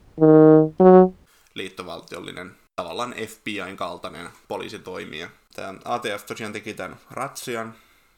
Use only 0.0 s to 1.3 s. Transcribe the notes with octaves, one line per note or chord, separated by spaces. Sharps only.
D#3
F#3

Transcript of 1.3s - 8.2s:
liittovaltiollinen tavallaan FBIn kaltainen poliisitoimija. Tämä ATF tosiaan teki tämän ratsian